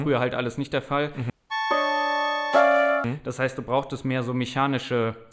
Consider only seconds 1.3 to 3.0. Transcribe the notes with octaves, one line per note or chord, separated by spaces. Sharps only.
A5 C#6
D4 C#5 D#5
C#4 D5 E5 F5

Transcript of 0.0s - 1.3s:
früher halt alles nicht der Fall.